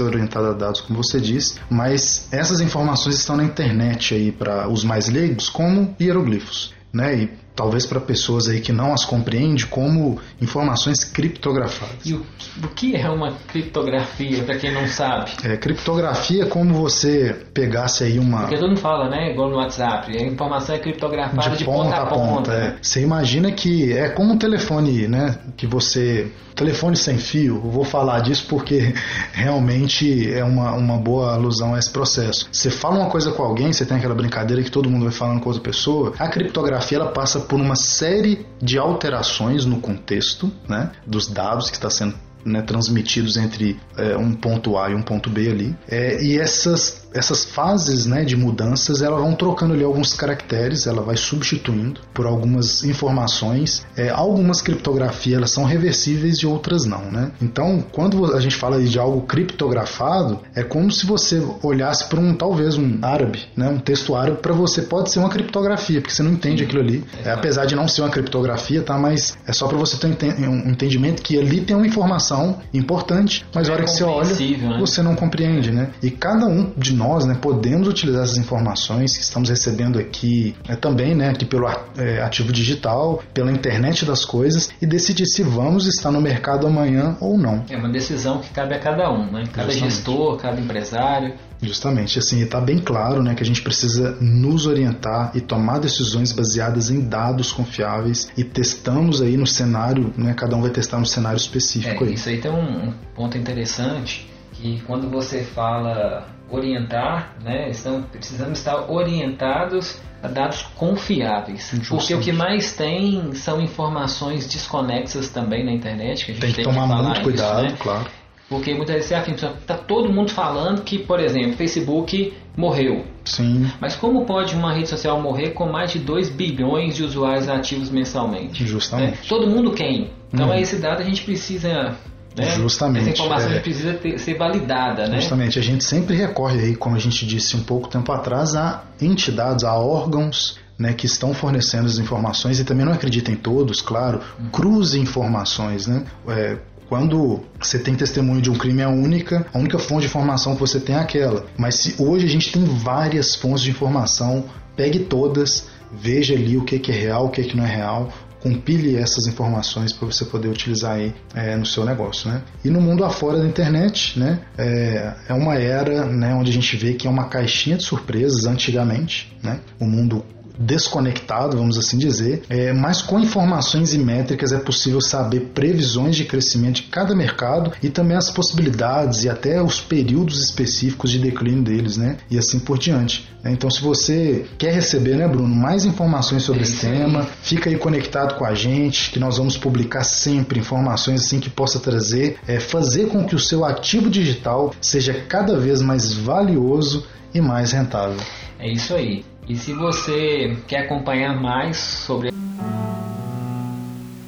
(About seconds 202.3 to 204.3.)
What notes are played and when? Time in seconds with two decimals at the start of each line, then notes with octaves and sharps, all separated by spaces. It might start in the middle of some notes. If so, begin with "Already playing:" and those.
Already playing: G3
202.58 A2 F#3
203.11 B2